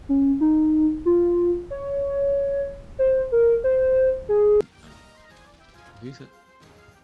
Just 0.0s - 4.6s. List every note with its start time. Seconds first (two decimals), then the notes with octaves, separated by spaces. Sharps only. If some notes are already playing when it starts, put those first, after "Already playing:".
0.09 C#4
0.41 D#4
1.06 F4
1.71 C#5
2.99 C5
3.32 A#4
3.64 C5
4.29 G#4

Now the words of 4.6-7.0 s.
al... ¿Qué dice?